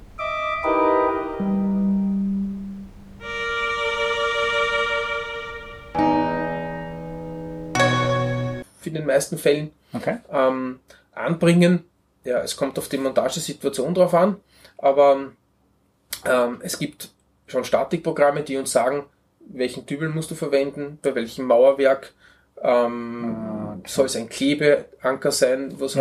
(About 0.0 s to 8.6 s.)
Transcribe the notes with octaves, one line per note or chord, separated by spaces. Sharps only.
D#5 E5 D6
D#4 E4 G4 A#4 B4 D#5
G3
A#4 D5
E2 D#4 G#5
B2 F#4 C#5